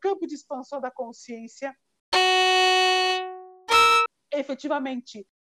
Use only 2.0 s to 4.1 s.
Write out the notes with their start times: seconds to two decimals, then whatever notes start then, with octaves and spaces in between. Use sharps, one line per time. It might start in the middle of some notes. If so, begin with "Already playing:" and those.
2.13 F#4
3.69 A#4 E6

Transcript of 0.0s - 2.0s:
campo de expansão da consciência,